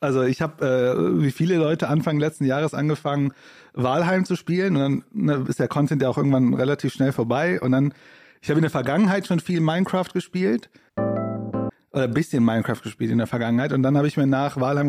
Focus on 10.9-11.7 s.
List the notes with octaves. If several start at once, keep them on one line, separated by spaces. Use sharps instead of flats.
A2 G3 C4 D5
E5
A2 G3 C4